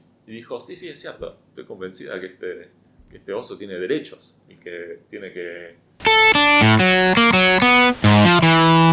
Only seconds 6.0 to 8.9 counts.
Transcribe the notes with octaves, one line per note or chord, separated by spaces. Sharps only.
A4
D4
A2
F#3
A#3
F#3
B3
G#2
F3
E3